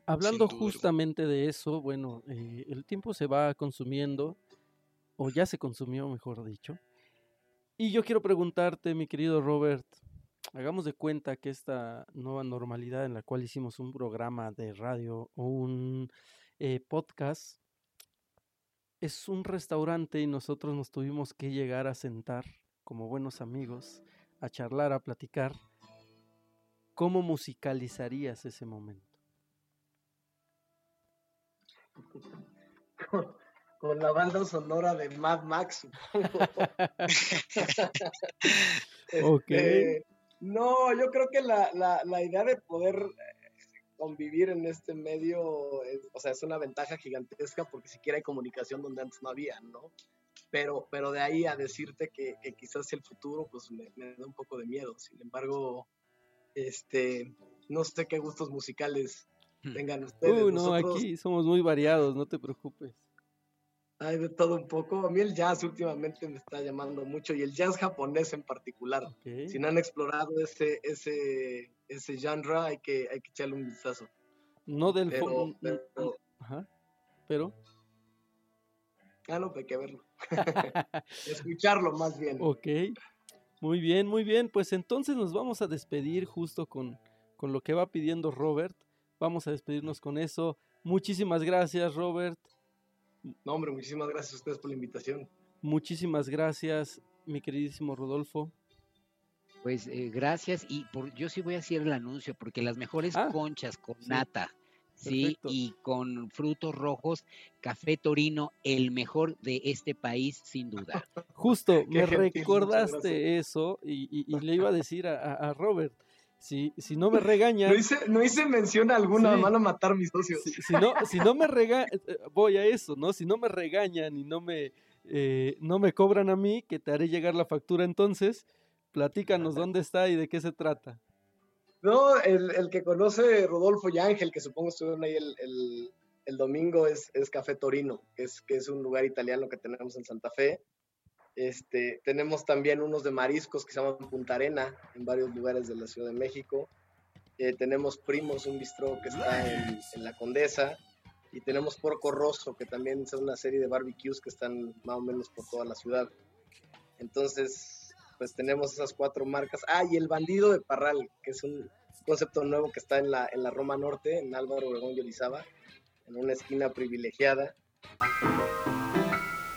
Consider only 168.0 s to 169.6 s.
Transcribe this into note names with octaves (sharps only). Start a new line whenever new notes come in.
D#6 E6 G6 B6 C7 D7
E2 G#2 C3 E3 A3 B3
A#4 C5 D#5
A2 C3
E3 F3 G3 E4
E6 F6 B6 C#7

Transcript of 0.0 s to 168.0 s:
Hablando justamente de eso, bueno, eh, el tiempo se va consumiendo, o ya se consumió, mejor dicho. Y yo quiero preguntarte, mi querido Robert, hagamos de cuenta que esta nueva normalidad en la cual hicimos un programa de radio o un eh, podcast es un restaurante y nosotros nos tuvimos que llegar a sentar como buenos amigos, a charlar, a platicar. ¿Cómo musicalizarías ese momento? Con, la banda sonora de Mad Max. Este, no, yo creo que la, la idea de poder convivir en este medio, o sea, es una ventaja gigantesca porque siquiera hay comunicación donde antes no había, ¿no? Pero, pero de ahí a decirte que, quizás el futuro, pues me, da un poco de miedo. Sin embargo, este, no sé qué gustos musicales hmm. tengan ustedes. Uh, no, aquí somos muy variados, no te preocupes. Hay de todo un poco. A mí el jazz últimamente me está llamando mucho y el jazz japonés en particular. Si no han explorado ese, ese, ese genre, hay que, hay que echarle un vistazo. No del pero, pero, Ajá. Pero. Ah, no, hay que verlo. Escucharlo más bien. Ok. Muy bien, muy bien. Pues entonces nos vamos a despedir justo con, con lo que va pidiendo Robert. Vamos a despedirnos con eso. Muchísimas gracias, Robert. No, hombre, muchísimas gracias a ustedes por la invitación. Muchísimas gracias, mi queridísimo Rodolfo. Pues eh, gracias y por, yo sí voy a hacer el anuncio porque las mejores ah, conchas con nata, sí, y con frutos rojos, café torino, el mejor de este país sin duda. Justo, me recordaste eso y, le iba a decir a Robert si, si no me regañan. No hice, no hice mención alguna, sí, a matar mis socios. Si, no, si no me regañan, eh, voy a eso, ¿no? Si no me regañan y no me, eh, no me cobran a mí, que te haré llegar la factura entonces, platícanos dónde está y de qué se trata. No, el, el que conoce Rodolfo y Ángel, que supongo estuvieron ahí el, el, domingo, es, es, Café Torino, que es, que es un lugar italiano que tenemos en Santa Fe. Este, tenemos también unos de mariscos que se llaman Punta Arena en varios lugares de la Ciudad de México. Eh, tenemos Primos, un bistró que está en, La Condesa. Y tenemos Porco Rosso, que también es una serie de barbecues que están más o menos por toda la ciudad. Entonces, pues tenemos esas cuatro marcas. Ah, y el Bandido de Parral, que es un concepto nuevo que está en la, en la Roma Norte, en Álvaro Obregón y Olizaba, en una esquina privilegiada